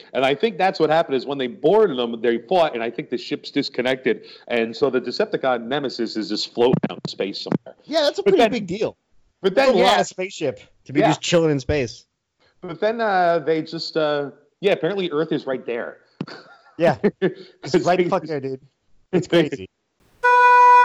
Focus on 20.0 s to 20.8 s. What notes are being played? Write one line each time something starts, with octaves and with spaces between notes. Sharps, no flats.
B4